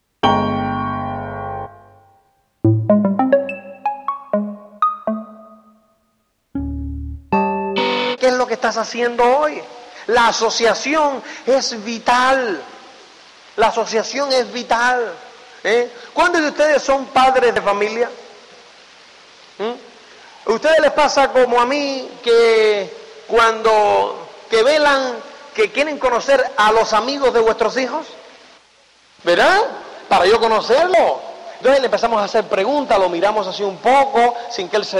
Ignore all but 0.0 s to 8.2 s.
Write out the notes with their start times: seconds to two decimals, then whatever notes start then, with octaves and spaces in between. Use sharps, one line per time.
0.23 G1 G#3 G5 A#5 C#6 G7
2.65 A2
2.90 G#3
3.05 G3
3.19 C4
3.32 C#5
3.49 E7
3.86 G#5
4.08 C#6
4.33 G#3
4.82 D#6
5.07 A3
6.55 D1 C#4
7.33 G3 G4 C#5 D#5 A5
7.78 B3 D4 A#5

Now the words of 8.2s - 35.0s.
¿Qué es lo que estás haciendo hoy? La asociación es vital. La asociación es vital. ¿Eh? ¿Cuántos de ustedes son padres de familia? ¿Mm? ¿A ustedes les pasa como a mí que cuando que velan, que quieren conocer a los amigos de vuestros hijos? ¿Verdad? Para yo conocerlo. Entonces le empezamos a hacer preguntas, lo miramos así un poco, sin que él se